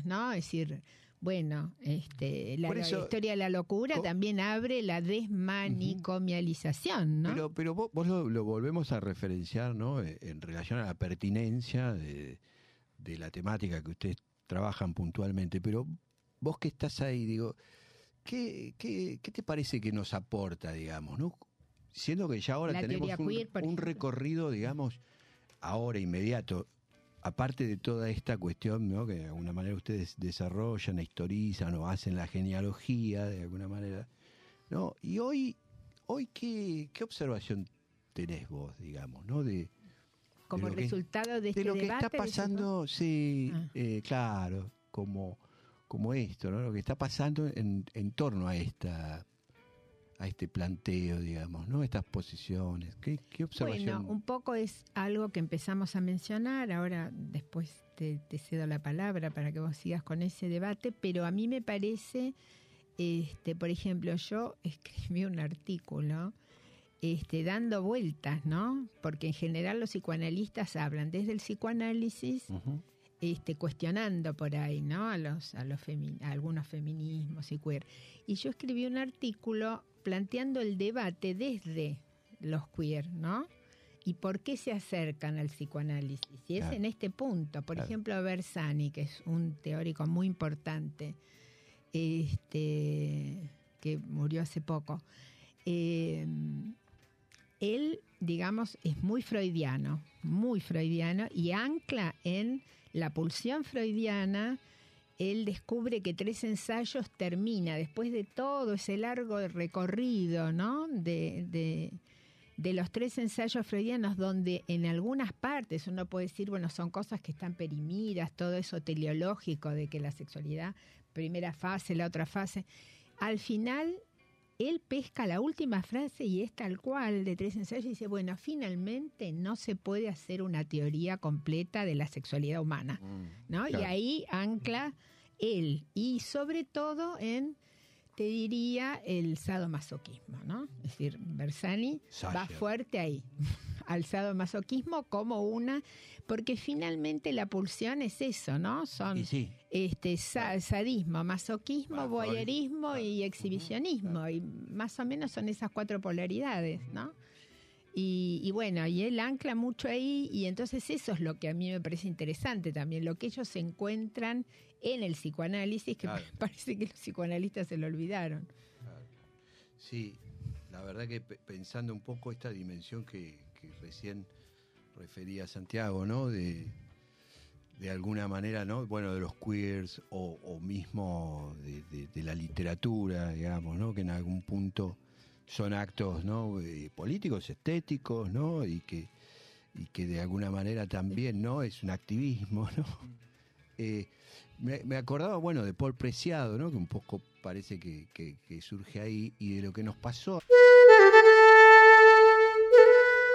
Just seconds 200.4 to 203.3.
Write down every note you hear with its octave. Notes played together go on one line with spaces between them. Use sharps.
B4
A4
G4
A4
A4
B4
A4
B4